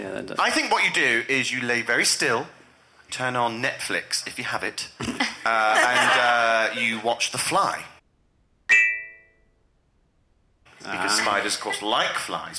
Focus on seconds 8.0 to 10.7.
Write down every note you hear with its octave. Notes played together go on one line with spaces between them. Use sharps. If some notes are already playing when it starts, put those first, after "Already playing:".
A#6 B6 D7 E7